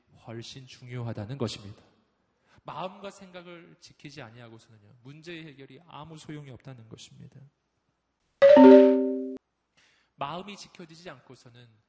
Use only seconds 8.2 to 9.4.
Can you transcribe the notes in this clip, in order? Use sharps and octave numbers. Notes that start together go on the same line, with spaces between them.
C#5
D5
C4
G4
D5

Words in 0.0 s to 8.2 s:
훨씬 중요하다는 것입니다. 마음과 생각을 지키지 아니하고서는요 문제의 해결이 아무 소용이 없다는 것입니다.